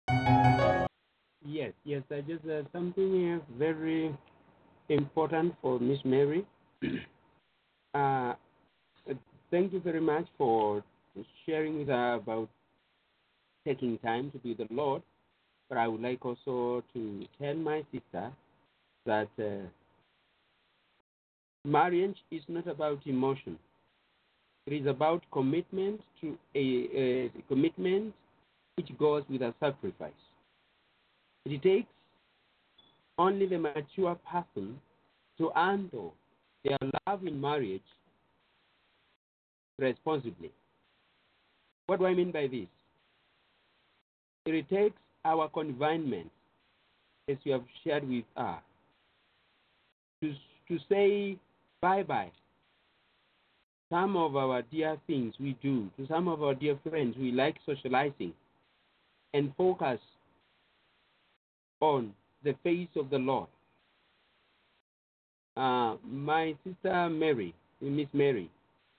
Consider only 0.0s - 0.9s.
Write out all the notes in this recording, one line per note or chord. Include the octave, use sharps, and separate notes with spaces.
C3 F#5
C3 G#5
C3 F#5
C#5
F3 D#5